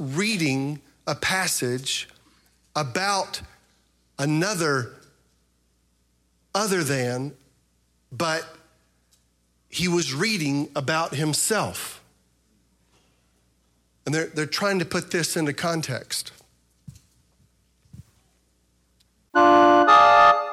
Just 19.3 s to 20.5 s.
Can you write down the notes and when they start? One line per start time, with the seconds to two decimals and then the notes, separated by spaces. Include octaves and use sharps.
19.35 D4 F4 F#6
19.88 G#4 D5 F5 A5 D#6